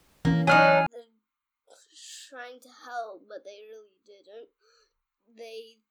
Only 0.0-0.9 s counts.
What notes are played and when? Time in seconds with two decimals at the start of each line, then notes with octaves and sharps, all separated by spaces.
0.25 E3 A#3 C#4
0.47 F#3 D4 D#4 G#5 F6